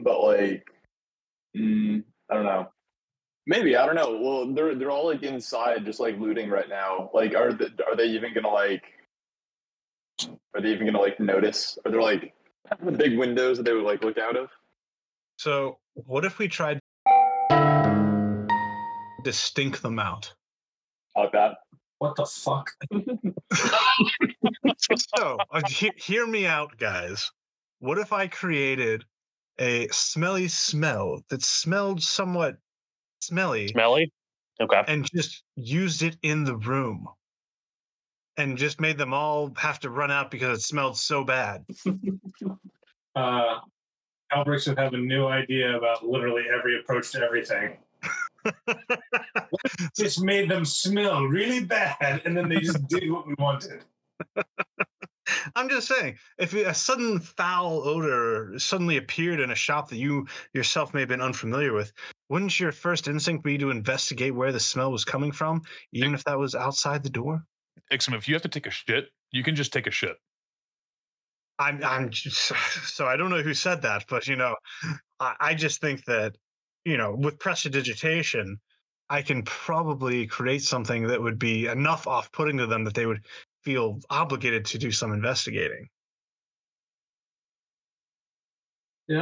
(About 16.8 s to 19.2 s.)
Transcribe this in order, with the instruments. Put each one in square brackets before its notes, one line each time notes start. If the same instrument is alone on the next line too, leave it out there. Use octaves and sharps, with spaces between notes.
[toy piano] B4 F#5 G5
[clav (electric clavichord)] D3 E4 [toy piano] A#4 F5 F#5
[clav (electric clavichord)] G#2
A#5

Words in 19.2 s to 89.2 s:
to stink them out? Like that? What the fuck? So, uh, he- hear me out, guys. What if I created a smelly smell that smelled somewhat smelly Smelly? Okay. and just used it in the room and just made them all have to run out because it smelled so bad? uh, Kelbrix would have a new idea about literally every approach to everything. just made them smell really bad, and then they just did what we wanted. I'm just saying, if a sudden foul odor suddenly appeared in a shop that you yourself may have been unfamiliar with, wouldn't your first instinct be to investigate where the smell was coming from, even if that was outside the door? Ixim, if you have to take a shit, you can just take a shit. I'm, I'm just, so I don't know who said that, but you know, I, I just think that, you know, with prestidigitation, I can probably create something that would be enough off putting to them that they would feel obligated to do some investigating. Yeah,